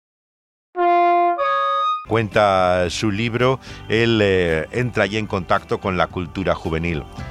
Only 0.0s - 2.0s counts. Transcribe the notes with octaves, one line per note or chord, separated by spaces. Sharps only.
F4
C#5 D#6